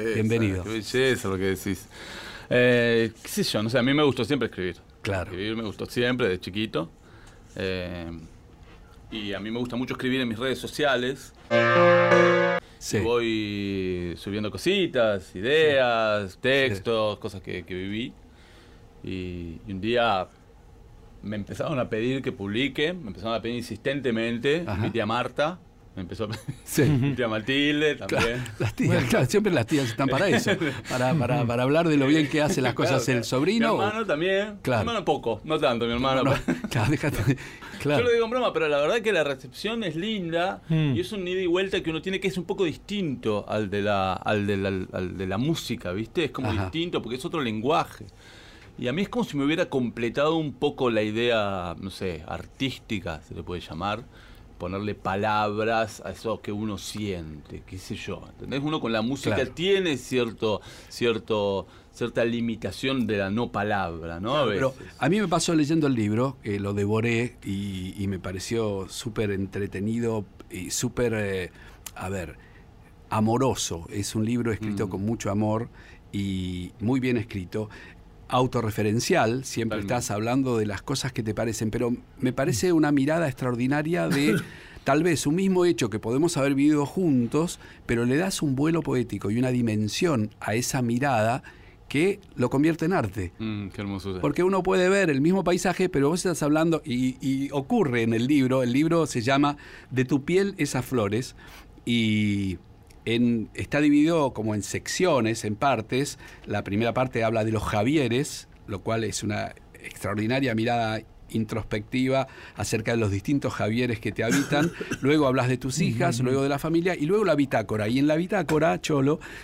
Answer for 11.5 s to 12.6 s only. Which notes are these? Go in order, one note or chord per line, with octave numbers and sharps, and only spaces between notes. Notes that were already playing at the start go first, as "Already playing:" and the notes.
Already playing: A#2 C5 D5
F3
F3 B4 C#5